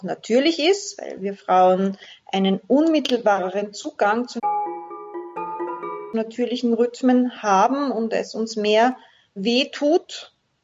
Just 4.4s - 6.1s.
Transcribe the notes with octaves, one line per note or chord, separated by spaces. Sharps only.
G#4 B4 G#5
F4
G#4
F4
A4 B4 A5
F4
B4 B5
G#4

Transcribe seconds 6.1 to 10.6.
natürlichen Rhythmen haben und es uns mehr wehtut,